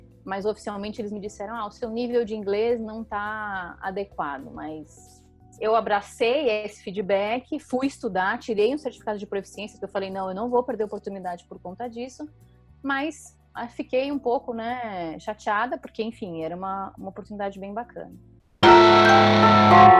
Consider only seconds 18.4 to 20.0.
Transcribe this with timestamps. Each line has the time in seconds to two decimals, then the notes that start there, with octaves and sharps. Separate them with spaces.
18.63 G#2 F4 A4 A#4 E5 F#5 A#5
19.05 G5 G6
19.43 A4
19.70 F3 F#3